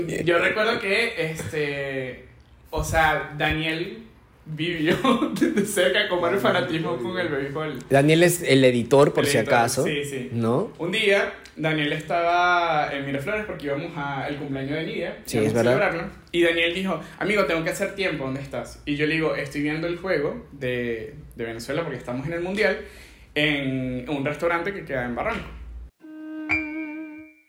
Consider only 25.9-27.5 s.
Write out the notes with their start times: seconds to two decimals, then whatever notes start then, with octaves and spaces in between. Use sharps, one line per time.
26.05 D#4
26.49 C#7 D7